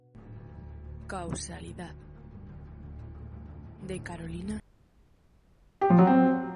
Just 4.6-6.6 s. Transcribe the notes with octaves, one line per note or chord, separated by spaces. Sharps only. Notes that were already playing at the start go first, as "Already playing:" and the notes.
G4
F3
F#3
C4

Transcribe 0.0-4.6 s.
Causalidad de Carolina